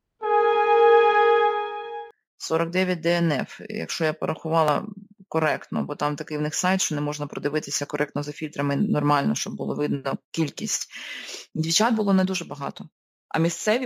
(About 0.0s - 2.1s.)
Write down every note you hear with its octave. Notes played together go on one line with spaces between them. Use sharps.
G#4 A#4 G#5